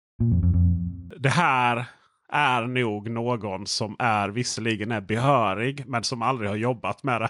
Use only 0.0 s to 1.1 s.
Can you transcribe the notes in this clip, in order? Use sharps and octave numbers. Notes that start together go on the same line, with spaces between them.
A#2
F2
F2
F2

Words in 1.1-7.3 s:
Det här är nog någon som är visserligen är behörig men som aldrig har jobbat med det